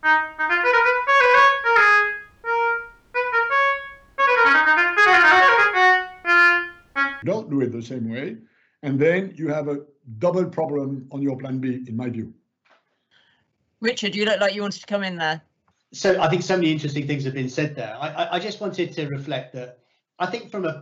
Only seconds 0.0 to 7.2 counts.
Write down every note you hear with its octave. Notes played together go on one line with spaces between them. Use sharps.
D#4
D#4
F4
B4
A#4
B4
C#5
B4
C#5
A#4
G#4
A#4
B4
A#4
C#5
C#5
B4
A#4
C#4
D#4
D#4
F4
G#4
F#4
F4
D#4
F#4
C#5
A#4
G#4
F#4
F4
C#4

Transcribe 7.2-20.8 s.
don't do it the same way. And then you have a double problem on your plan B, in my view. Richard, you look like you wanted to come in there so I think so many interesting things have been said there. I, I just wanted to reflect that I think from a